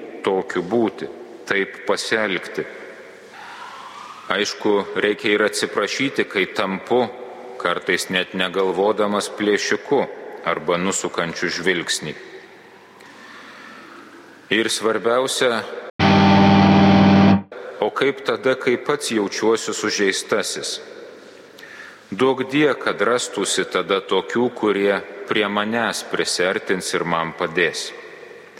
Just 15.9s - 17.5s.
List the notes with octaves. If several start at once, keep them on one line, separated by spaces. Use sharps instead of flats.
G2 D#3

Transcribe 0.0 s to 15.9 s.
tokiu būti, taip pasielgti. Aišku, reikia ir atsiprašyti, kai tampu, kartais net negalvodamas plėšiku arba nusukančiu žvilgsnį. Ir svarbiausia,